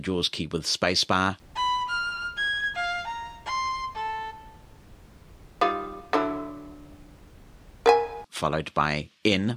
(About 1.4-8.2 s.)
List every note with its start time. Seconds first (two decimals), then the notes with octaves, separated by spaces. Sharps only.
1.55 B5
1.88 F6
2.37 G#6
2.75 F5
3.06 A#5
3.46 C6
3.94 A4
5.61 G3 D#4 F4
6.13 D3 F#3 E4
7.86 A#4 E5 G#5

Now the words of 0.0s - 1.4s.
JAWS key with spacebar